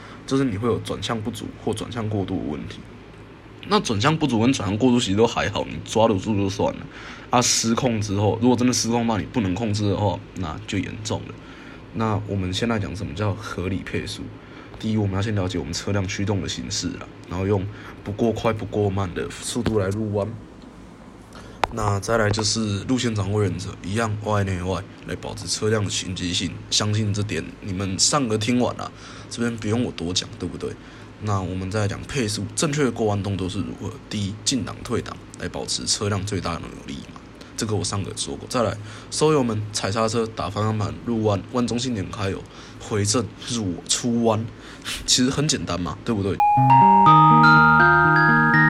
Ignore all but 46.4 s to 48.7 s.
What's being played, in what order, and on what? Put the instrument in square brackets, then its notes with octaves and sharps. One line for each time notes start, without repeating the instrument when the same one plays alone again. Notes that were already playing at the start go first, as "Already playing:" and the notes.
Already playing: [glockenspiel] G#5
[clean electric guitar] C3
[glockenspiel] A#5
[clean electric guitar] G3
[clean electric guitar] D#3 [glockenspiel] D#6
[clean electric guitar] A#3
[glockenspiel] F6
[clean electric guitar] D#2
[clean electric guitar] F4 [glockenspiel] G6
[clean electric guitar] D#3
[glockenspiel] G#6
[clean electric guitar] A#3
[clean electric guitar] D#3 [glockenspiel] A#6